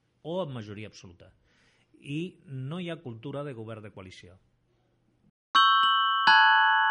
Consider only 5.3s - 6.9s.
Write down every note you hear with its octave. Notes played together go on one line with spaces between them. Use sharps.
C#6 E6 G6 F#7 G7
F#7
A5 B5 F#6 G#6 F#7